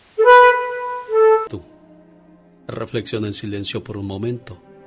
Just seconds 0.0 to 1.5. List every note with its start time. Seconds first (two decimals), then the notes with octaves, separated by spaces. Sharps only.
0.18 A4
0.24 B4
1.08 A4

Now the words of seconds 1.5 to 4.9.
tú? Reflexiona en silencio por un momento